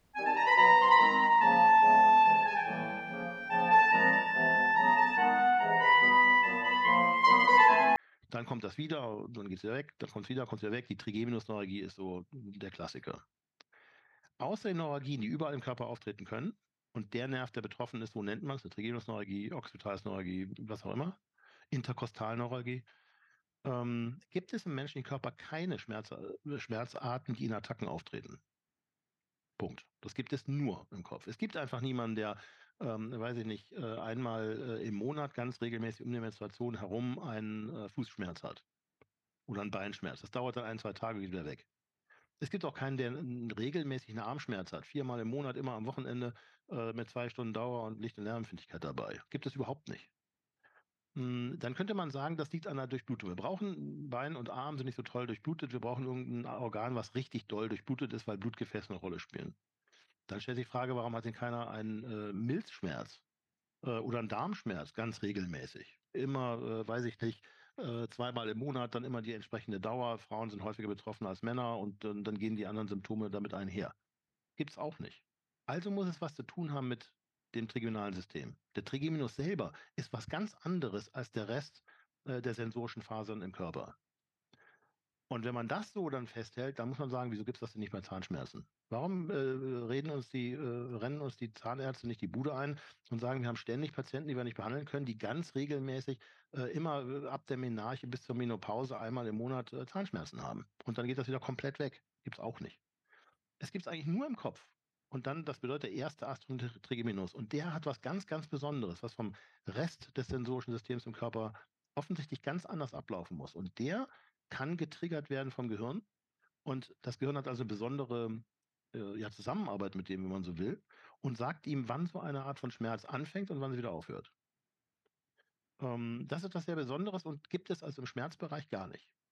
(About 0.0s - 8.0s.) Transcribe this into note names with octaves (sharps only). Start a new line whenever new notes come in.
D#3 G3 C4 G#5
A5
A#5
B5
B2 F#3 B3 A#5
C6
B5
D#3 G#3 C4 A#5
A#5
C#3 F3 A#3 A5
C#3 E3 G#3 B3
C3 E3 G#3 A5
A5
G#5
G5
A2 E3 G3 A#3
C#3 F3 A#3
C#3 F3 A#3 A5
A5
A#2 F3 G#3 C4 A#5
A5
C3 E3 G#3 B3
C#3 F#3 B3 A#5
A5
D#3 G#3 B3 F#5
C3 E3 G#3 A#5
B5
B2 G3 B3 B5
A#2 F#3 B3 A5
B5
A2 F3 A#3 C6
C6
A#2 F#3 B3 B5
C6
B5
A5
E3 A3 C4 G#5